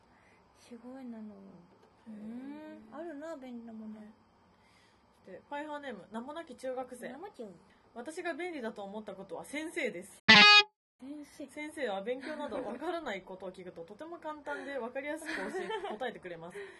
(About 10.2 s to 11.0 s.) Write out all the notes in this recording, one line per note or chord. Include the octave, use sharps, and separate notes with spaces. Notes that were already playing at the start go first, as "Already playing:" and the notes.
A3
G#3
G#4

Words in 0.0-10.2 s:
すごいなの。うん。あるな便利なもの。でパイハーネーム名もなき中学生。生ちゃう私が便利だと思ったことは先生です。